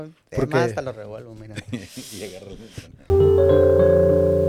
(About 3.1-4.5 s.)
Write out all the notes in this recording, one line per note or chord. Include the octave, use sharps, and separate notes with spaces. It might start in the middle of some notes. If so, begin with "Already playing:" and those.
Already playing: F2 G4
D3 A4
C#5
D3 C5
F3 C#5
D3